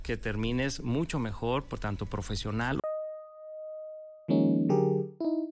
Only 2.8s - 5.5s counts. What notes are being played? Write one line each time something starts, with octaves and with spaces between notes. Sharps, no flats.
D#5
D#3 F3 G#3 A#3 C#4 D#4
D3 F#3 G4 G#4 A#4
D#4 E4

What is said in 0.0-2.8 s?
que termines mucho mejor, por tanto profesional